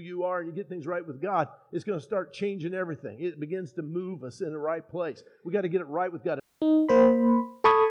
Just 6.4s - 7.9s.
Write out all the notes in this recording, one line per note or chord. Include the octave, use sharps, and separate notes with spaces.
D#4
A#3 C5 B5
A4 A5 B5 C#6 D#6 G#6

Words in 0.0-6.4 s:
you are, and you get things right with God, it's going to start changing everything. It begins to move us in the right place. We got to get it right with God.